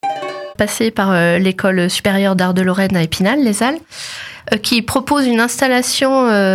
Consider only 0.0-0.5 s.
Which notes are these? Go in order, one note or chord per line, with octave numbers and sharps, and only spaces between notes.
G5
D#5
D5
F#4
D5